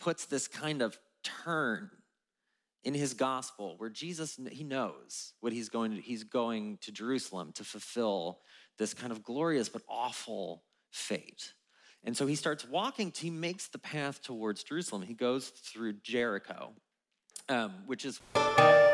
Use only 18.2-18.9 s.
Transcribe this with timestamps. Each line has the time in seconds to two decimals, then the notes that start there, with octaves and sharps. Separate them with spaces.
18.35 D4 A4
18.57 D#3 D5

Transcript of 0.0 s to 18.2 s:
puts this kind of turn in his gospel where Jesus he knows what he's going to he's going to Jerusalem to fulfill this kind of glorious but awful fate. And so he starts walking, he makes the path towards Jerusalem. He goes through Jericho, um, which is